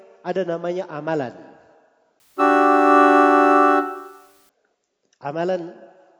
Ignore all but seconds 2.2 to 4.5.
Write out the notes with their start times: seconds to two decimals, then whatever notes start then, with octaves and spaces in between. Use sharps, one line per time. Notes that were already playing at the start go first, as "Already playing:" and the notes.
2.39 D4 F#4 G4 E6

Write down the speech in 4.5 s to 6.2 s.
Amalan